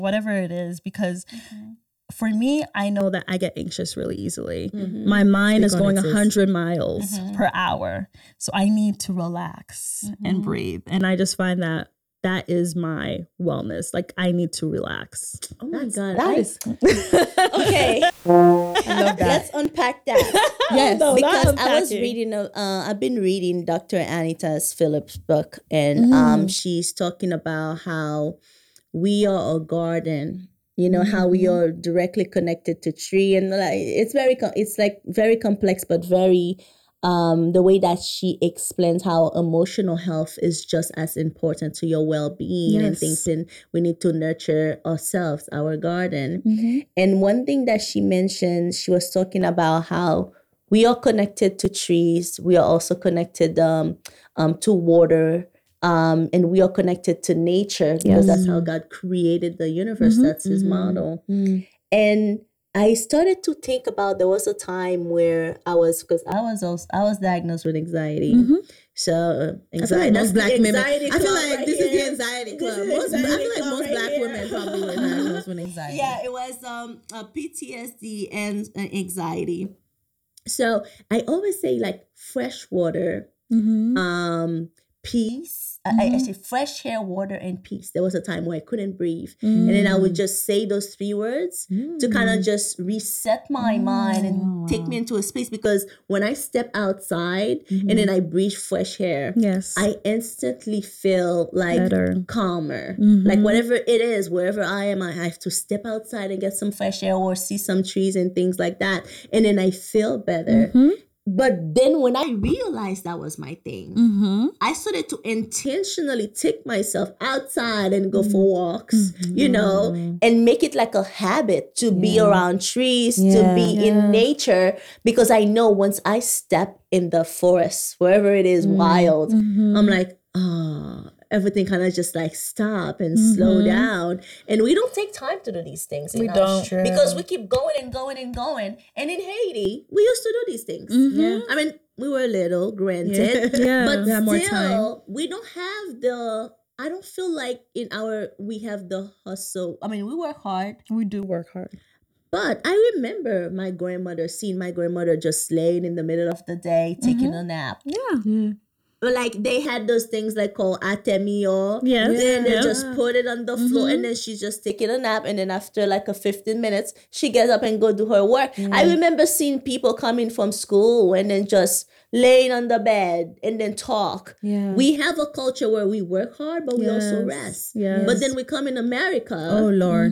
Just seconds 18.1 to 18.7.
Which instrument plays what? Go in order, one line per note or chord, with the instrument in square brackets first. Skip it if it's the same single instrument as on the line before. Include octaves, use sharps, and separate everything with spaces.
[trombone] F3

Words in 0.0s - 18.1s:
whatever it is because for me, I know that I get anxious really easily. My mind is going sis. 100 miles per hour. So I need to relax and breathe. And I just find that that is my wellness. Like I need to relax. Oh my god. That I- is okay.